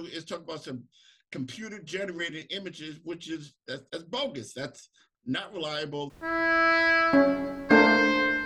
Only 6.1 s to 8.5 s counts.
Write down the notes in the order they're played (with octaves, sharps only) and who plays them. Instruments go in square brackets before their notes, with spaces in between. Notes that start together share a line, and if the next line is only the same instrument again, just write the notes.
[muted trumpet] E4
[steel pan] C#4
[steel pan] A3 A#3 D4 [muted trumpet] C5